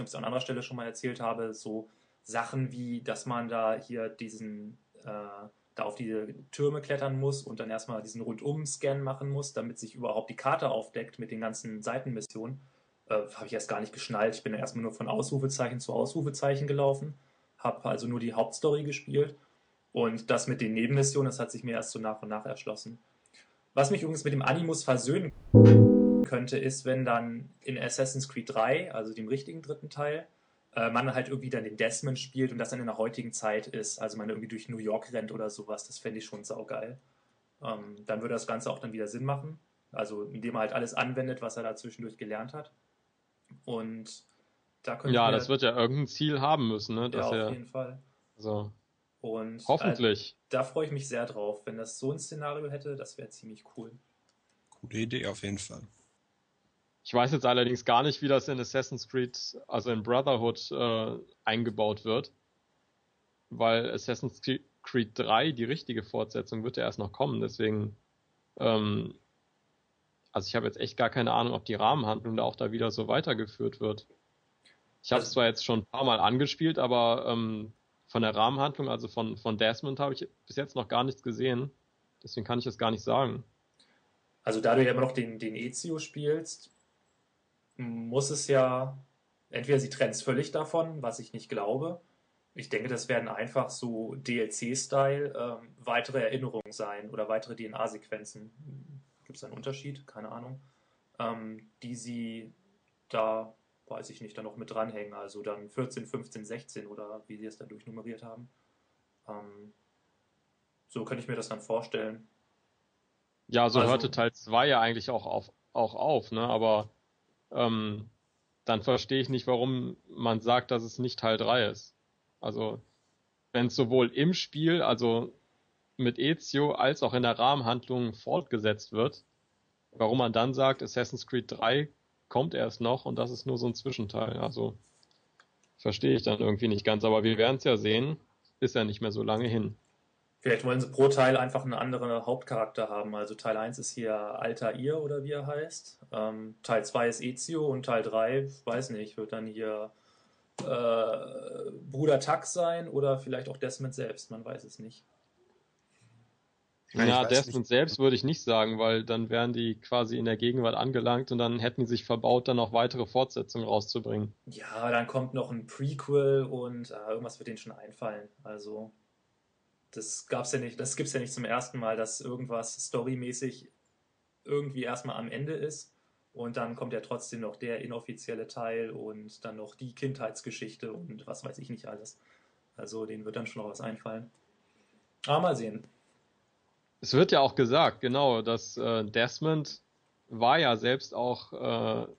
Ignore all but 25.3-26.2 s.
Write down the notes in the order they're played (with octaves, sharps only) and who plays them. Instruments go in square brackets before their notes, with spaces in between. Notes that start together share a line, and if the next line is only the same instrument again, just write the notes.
[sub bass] A2 [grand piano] G#3 B3 D#4 G4 A#4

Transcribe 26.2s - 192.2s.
könnte, ist, wenn dann in Assassin's Creed 3, also dem richtigen dritten Teil, äh, man halt irgendwie dann den Desmond spielt und das dann in der heutigen Zeit ist. Also man irgendwie durch New York rennt oder sowas. Das fände ich schon saugeil. Ähm, dann würde das Ganze auch dann wieder Sinn machen. Also indem er halt alles anwendet, was er da zwischendurch gelernt hat. Und Da könnte Ja, das wird ja irgendein Ziel haben müssen, ne? ja Dass auf er, jeden Fall. also, Und hoffentlich. Äh, da freue ich mich sehr drauf. Wenn das so ein Szenario hätte, das wäre ziemlich cool. Coole Idee auf jeden Fall. Ich weiß jetzt allerdings gar nicht, wie das in Assassin's Creed, also in Brotherhood, äh, eingebaut wird. Weil Assassin's Creed 3, die richtige Fortsetzung, wird ja erst noch kommen. Deswegen, ähm, also ich habe jetzt echt gar keine Ahnung, ob die Rahmenhandlung da auch da wieder so weitergeführt wird. Ich habe es Also- zwar jetzt schon ein paar Mal angespielt, aber ähm, von der Rahmenhandlung, also von, von Desmond, habe ich bis jetzt noch gar nichts gesehen. Deswegen kann ich das gar nicht sagen. Also da du ja immer noch den, den Ezio spielst, muss es ja, entweder sie trennen es völlig davon, was ich nicht glaube. Ich denke, das werden einfach so DLC-Style ähm, weitere Erinnerungen sein oder weitere DNA-Sequenzen. Gibt es einen Unterschied? Keine Ahnung. Ähm, die sie da, weiß ich nicht, dann noch mit dranhängen. Also dann 14, 15, 16 oder wie sie es dann durchnummeriert haben. Ähm, so könnte ich mir das dann vorstellen. Ja, so Also- hörte Teil 2 ja eigentlich auch auf, auch auf, ne? Aber ähm, dann verstehe ich nicht, warum man sagt, dass es nicht Teil 3 ist. Also, wenn es sowohl im Spiel, also mit Ezio, als auch in der Rahmenhandlung fortgesetzt wird, warum man dann sagt, Assassin's Creed 3 kommt erst noch und das ist nur so ein Zwischenteil. Also, verstehe ich dann irgendwie nicht ganz, aber wir werden es ja sehen, ist ja nicht mehr so lange hin. Vielleicht wollen sie pro Teil einfach einen anderen Hauptcharakter haben. Also Teil 1 ist hier Altair oder wie er heißt. Ähm, Teil 2 ist Ezio und Teil 3, weiß nicht, wird dann hier äh, Bruder Tax sein oder vielleicht auch Desmond selbst, man weiß es nicht. Meine, weiß Desmond selbst würde ich nicht sagen, weil dann wären die quasi in der Gegenwart angelangt und dann hätten die sich verbaut, dann noch weitere Fortsetzungen rauszubringen. Ja, dann kommt noch ein Prequel und äh, irgendwas wird denen schon einfallen. Also das gab's ja nicht, das gibt's ja nicht zum ersten Mal, dass irgendwas storymäßig irgendwie erstmal am Ende ist und dann kommt ja trotzdem noch der inoffizielle Teil und dann noch die Kindheitsgeschichte und was weiß ich nicht alles. Also denen wird dann schon noch was einfallen. Aber mal sehen. Es wird ja auch gesagt, genau, dass äh, Desmond war ja selbst auch äh,